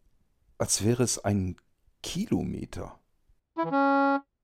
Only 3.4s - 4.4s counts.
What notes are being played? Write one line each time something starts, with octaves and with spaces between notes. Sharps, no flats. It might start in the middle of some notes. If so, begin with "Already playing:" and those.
E4
E3
C#4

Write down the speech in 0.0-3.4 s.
als wäre es ein Kilometer.